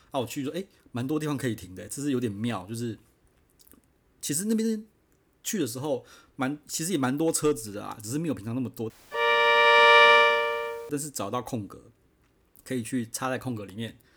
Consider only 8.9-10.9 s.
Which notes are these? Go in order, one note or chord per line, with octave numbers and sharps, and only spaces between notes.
A#4 D5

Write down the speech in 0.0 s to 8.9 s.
那我去说，诶，蛮多地方可以停的，这是有点妙。就是其实那边去的时候，蛮其实也蛮多车子的啊，只是没有平常那么多。